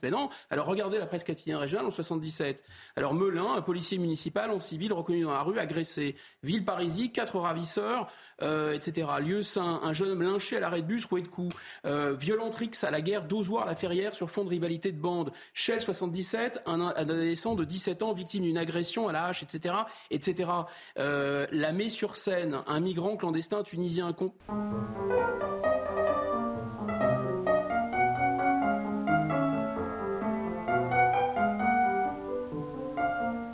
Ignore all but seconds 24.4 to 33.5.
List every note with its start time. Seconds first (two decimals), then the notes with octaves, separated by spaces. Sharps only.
24.49 G#3
24.71 A2
24.95 G3
25.10 B4
25.18 C4 A#4
25.40 G3 D5
25.64 C4 D#5
25.86 G3 D5
25.97 D#5
26.07 D4 D5
26.32 A#3
26.55 A2
26.78 G#3
26.88 E5
27.01 C3 D#5
27.24 F#3
27.47 D4 D#5
27.70 A#3 F5
27.93 B2 F#5
28.15 C#4 F#5
28.38 C#4 F#5
28.61 G#3 F5
28.85 G#3
29.07 D#3 F5
29.30 C#4 E5
29.53 A3
29.76 F2
29.99 G3
30.21 A3
30.45 F3
30.68 B2 F5
30.91 B3 F#5
31.13 B3 G5
31.36 G#3 F5
31.59 A#3 F#5
31.83 G3
32.05 D4
32.28 B3
32.52 D3
32.74 C4
32.97 D4 F5
33.20 A#3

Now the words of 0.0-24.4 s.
Mais non, alors regardez la presse quotidienne régionale en 77. Alors, Melun, un policier municipal en civil reconnu dans la rue, agressé. Ville Parisie, quatre ravisseurs, euh, etc. Lieu Saint, un jeune homme lynché à l'arrêt de bus, roué de coups. Euh, Violentrix à la guerre d'Ozoir, la Ferrière, sur fond de rivalité de bande. Shell 77, un, adolescent de 17 ans victime d'une agression à la hache, etc. etc. met sur scène un migrant clandestin tunisien.